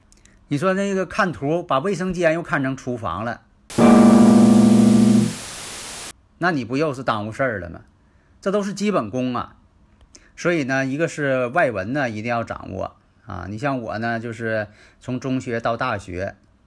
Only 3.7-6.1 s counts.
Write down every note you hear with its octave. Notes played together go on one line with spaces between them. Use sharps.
A#2 E3 G#3 B3 D6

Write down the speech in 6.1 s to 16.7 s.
那你不又是耽误事儿了吗？这都是基本功啊。所以呢，一个是外文呢一定要掌握啊。你像我呢，就是从中学到大学